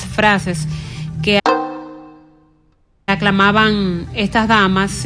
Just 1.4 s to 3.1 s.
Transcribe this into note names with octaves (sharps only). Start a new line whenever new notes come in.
D#3 B3 C5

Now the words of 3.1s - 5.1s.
aclamaban estas damas